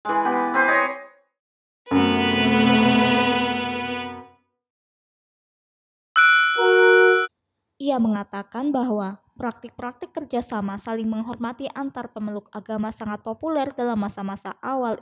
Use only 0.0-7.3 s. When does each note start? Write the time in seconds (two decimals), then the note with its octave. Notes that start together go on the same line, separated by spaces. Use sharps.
0.05 E3 G#3
0.25 B3 G4
0.54 C4 B4 C5
0.68 C#5 D#5
1.91 F#2 C3 A3 B3 B4
6.16 E6 F#6 D7
6.58 F#4 A#4